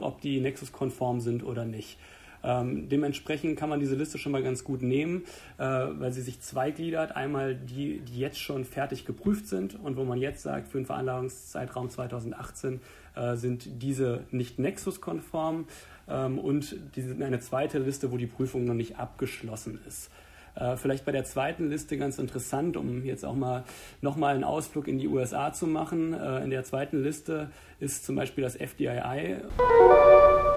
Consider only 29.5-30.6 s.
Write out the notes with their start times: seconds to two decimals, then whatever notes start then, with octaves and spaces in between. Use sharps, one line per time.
29.59 B4
29.70 A#4
29.80 F#4
29.90 D5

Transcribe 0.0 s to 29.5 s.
ob die Nexus-konform sind oder nicht. Ähm, dementsprechend kann man diese Liste schon mal ganz gut nehmen, äh, weil sie sich zweigliedert. Einmal die, die jetzt schon fertig geprüft sind und wo man jetzt sagt, für den Veranlagungszeitraum 2018 äh, sind diese nicht Nexus-konform ähm, und diese, eine zweite Liste, wo die Prüfung noch nicht abgeschlossen ist. Äh, vielleicht bei der zweiten Liste ganz interessant, um jetzt auch mal nochmal einen Ausflug in die USA zu machen. Äh, in der zweiten Liste ist zum Beispiel das FDII